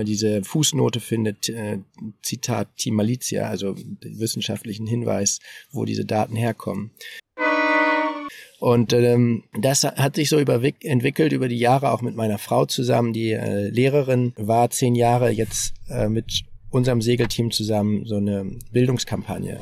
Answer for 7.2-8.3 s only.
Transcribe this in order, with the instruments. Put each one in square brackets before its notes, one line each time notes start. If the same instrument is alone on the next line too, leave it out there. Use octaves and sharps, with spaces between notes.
[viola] D4 C#6 [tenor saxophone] D#4 [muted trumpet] B4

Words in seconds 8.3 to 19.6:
Und ähm, das hat sich so entwickelt über die Jahre auch mit meiner Frau zusammen, die äh, Lehrerin war, zehn Jahre jetzt äh, mit unserem Segelteam zusammen so eine Bildungskampagne